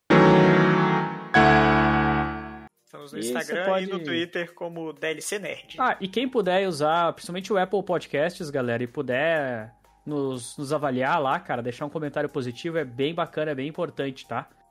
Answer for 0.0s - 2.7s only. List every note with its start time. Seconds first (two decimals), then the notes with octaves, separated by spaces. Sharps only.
0.10 D#3 E3 F#3 A3 C#4
1.34 D2 A3 E4 F#5 G#6